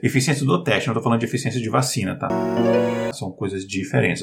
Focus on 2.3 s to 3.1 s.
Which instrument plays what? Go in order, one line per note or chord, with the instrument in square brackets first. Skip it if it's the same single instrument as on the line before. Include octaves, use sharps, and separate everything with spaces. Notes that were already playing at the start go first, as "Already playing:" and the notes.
Already playing: [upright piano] A#2 F#3 A#3 E4 [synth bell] F#4 A#4
[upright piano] A#2 [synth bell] D5
[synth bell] C#5
B4 D5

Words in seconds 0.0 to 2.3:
Eficiência do teste, não estou falando de eficiência de vacina, tá?